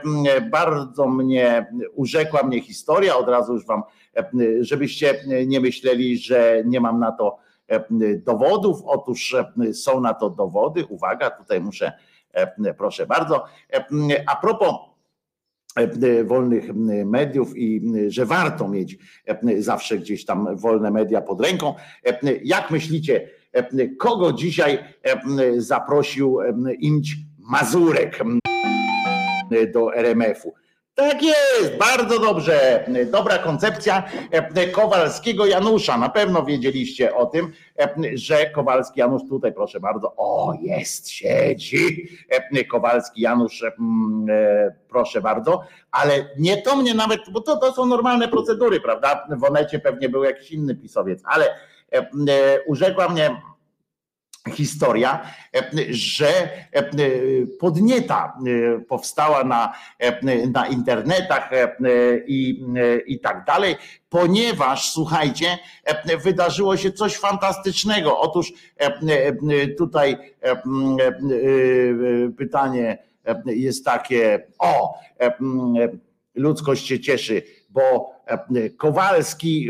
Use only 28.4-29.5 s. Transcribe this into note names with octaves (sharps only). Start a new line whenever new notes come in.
F4 G5
G#3 B3 E4
A5
F#3 B4 F#5
A#5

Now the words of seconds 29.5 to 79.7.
do RMF-u? Tak jest, bardzo dobrze. Dobra koncepcja Kowalskiego Janusza. Na pewno wiedzieliście o tym, że Kowalski Janusz tutaj, proszę bardzo, o jest, siedzi. Kowalski Janusz, proszę bardzo, ale nie to mnie nawet, bo to, to są normalne procedury, prawda? W Onecie pewnie był jakiś inny pisowiec, ale urzekła mnie historia, że podnieta powstała na, na internetach i, i tak dalej, ponieważ słuchajcie, wydarzyło się coś fantastycznego. Otóż tutaj pytanie jest takie, o, ludzkość się cieszy, bo Kowalski,